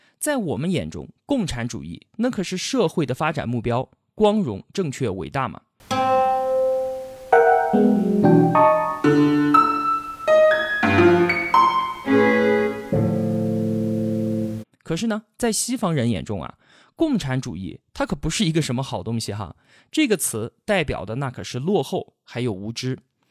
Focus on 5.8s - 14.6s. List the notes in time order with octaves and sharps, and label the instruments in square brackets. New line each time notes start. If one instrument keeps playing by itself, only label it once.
[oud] C4
[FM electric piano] A#4 E5 F#5 G5
G#3 B3
F#3 G#3
B2 E3 D4 F#4 G5
D#5 A5 A#5 C#6 D#6
[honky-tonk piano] D3
E6
D#5
G#6
G2
F3
C#7
C6
[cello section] A2 C#4 G#4 B4
[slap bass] A2 D3 F3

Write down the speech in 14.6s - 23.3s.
可是呢，在西方人眼中啊。共产主义，它可不是一个什么好东西哈。这个词代表的那可是落后，还有无知。